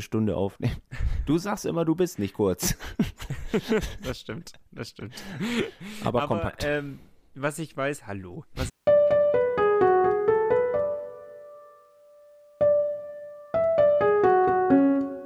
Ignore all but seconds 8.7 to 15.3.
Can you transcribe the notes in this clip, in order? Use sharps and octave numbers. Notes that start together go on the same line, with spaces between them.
D5
D5
B4
G#4
F#4
G#4
A4
B4
D5
D5
E5
D5
G#4
F#4
F#4
C#4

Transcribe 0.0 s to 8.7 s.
Stunde aufnehmen. Du sagst immer, du bist nicht kurz. das stimmt, das stimmt. Aber, Aber kompakt. ähm, was ich weiß, hallo, was